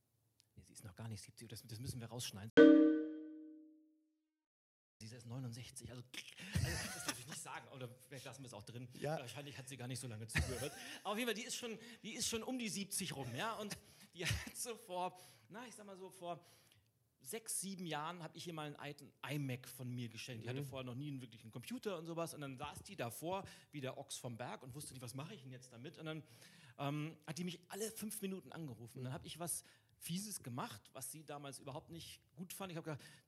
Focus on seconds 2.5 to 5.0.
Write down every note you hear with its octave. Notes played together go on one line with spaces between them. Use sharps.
C#4 D#4 A#4 D5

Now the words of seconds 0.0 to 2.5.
Nee, sie ist noch gar nicht 70, das, das, müssen wir rausschneiden.